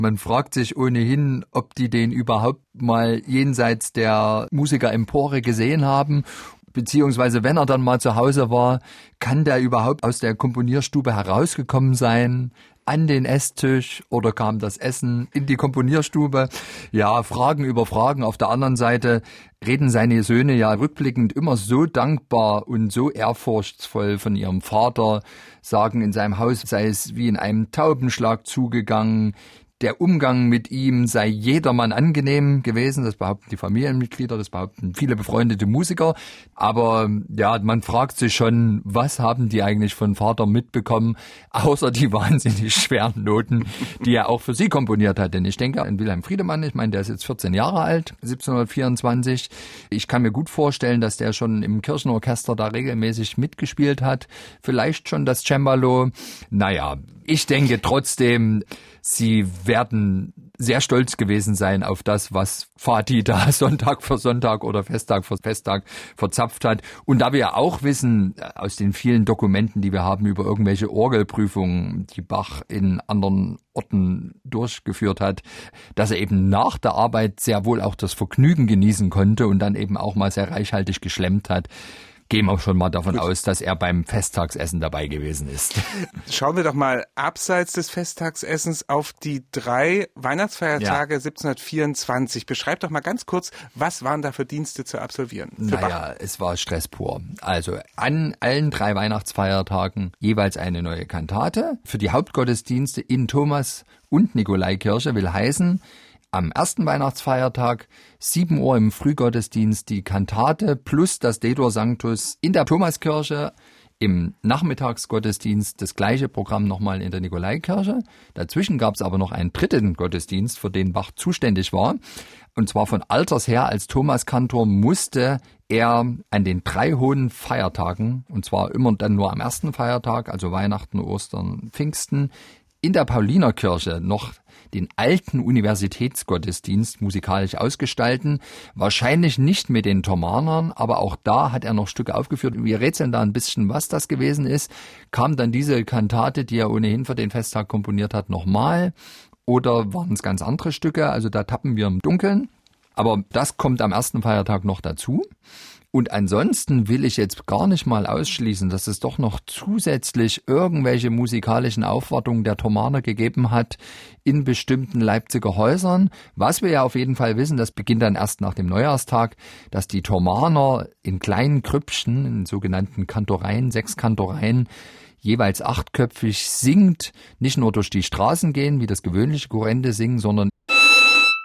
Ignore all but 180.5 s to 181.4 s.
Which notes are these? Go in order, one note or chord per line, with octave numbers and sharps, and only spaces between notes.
E6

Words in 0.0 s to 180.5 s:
Man fragt sich ohnehin, ob die den überhaupt mal jenseits der Musikerempore gesehen haben beziehungsweise wenn er dann mal zu Hause war, kann der überhaupt aus der Komponierstube herausgekommen sein? An den Esstisch oder kam das Essen in die Komponierstube? Ja, Fragen über Fragen. Auf der anderen Seite reden seine Söhne ja rückblickend immer so dankbar und so ehrfurchtsvoll von ihrem Vater, sagen in seinem Haus sei es wie in einem Taubenschlag zugegangen, der Umgang mit ihm sei jedermann angenehm gewesen. Das behaupten die Familienmitglieder, das behaupten viele befreundete Musiker. Aber ja, man fragt sich schon, was haben die eigentlich von Vater mitbekommen, außer die wahnsinnig schweren Noten, die er auch für sie komponiert hat. Denn ich denke an Wilhelm Friedemann, ich meine, der ist jetzt 14 Jahre alt, 1724. Ich kann mir gut vorstellen, dass der schon im Kirchenorchester da regelmäßig mitgespielt hat. Vielleicht schon das Cembalo. Naja, ich denke trotzdem, sie werden sehr stolz gewesen sein auf das, was Fatih da Sonntag für Sonntag oder Festtag für Festtag verzapft hat. Und da wir auch wissen, äh, aus den vielen Dokumenten, die wir haben über irgendwelche Orgelprüfungen, die Bach in anderen Orten durchgeführt hat, dass er eben nach der Arbeit sehr wohl auch das Vergnügen genießen konnte und dann eben auch mal sehr reichhaltig geschlemmt hat gehen wir schon mal davon Gut. aus, dass er beim Festtagsessen dabei gewesen ist. Schauen wir doch mal abseits des Festtagsessens auf die drei Weihnachtsfeiertage ja. 1724. Beschreib doch mal ganz kurz, was waren da für Dienste zu absolvieren? Naja, Bach? es war Stress pur. Also an allen drei Weihnachtsfeiertagen jeweils eine neue Kantate. Für die Hauptgottesdienste in Thomas und Nikolaikirche will heißen, am ersten Weihnachtsfeiertag 7 Uhr im Frühgottesdienst die Kantate plus das Dedor Sanctus in der Thomaskirche. Im Nachmittagsgottesdienst das gleiche Programm nochmal in der Nikolaikirche. Dazwischen gab es aber noch einen dritten Gottesdienst, für den Bach zuständig war. Und zwar von Alters her als Thomaskantor musste er an den drei hohen Feiertagen, und zwar immer dann nur am ersten Feiertag, also Weihnachten, Ostern, Pfingsten, in der Paulinerkirche noch den alten Universitätsgottesdienst musikalisch ausgestalten. Wahrscheinlich nicht mit den Thomanern, aber auch da hat er noch Stücke aufgeführt. Wir rätseln da ein bisschen, was das gewesen ist. Kam dann diese Kantate, die er ohnehin für den Festtag komponiert hat, nochmal? Oder waren es ganz andere Stücke? Also da tappen wir im Dunkeln. Aber das kommt am ersten Feiertag noch dazu. Und ansonsten will ich jetzt gar nicht mal ausschließen, dass es doch noch zusätzlich irgendwelche musikalischen Aufwartungen der Thomaner gegeben hat in bestimmten Leipziger Häusern. Was wir ja auf jeden Fall wissen, das beginnt dann erst nach dem Neujahrstag, dass die Thomaner in kleinen Krüppchen, in sogenannten Kantoreien, sechs Kantoreien, jeweils achtköpfig singt, nicht nur durch die Straßen gehen, wie das gewöhnliche Kurrente singen, sondern